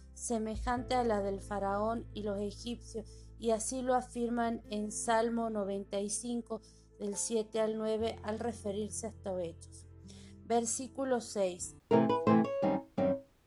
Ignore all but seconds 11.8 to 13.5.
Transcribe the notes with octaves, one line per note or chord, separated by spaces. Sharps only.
C3 E3 A3 A#4
B4
C3 E3 A3 C5
C#5
F#2 D#3 G3 C4 D#4
F#2 D#3 G3 C4 D#4